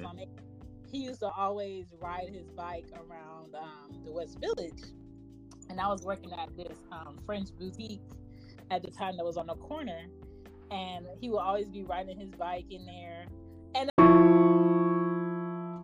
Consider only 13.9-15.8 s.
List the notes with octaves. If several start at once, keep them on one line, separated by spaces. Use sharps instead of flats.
F3 E4 C#6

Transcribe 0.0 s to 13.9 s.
on it. He used to always ride his bike around um, the West Village, and I was working at this um, French boutique at the time that was on the corner, and he would always be riding his bike in there. And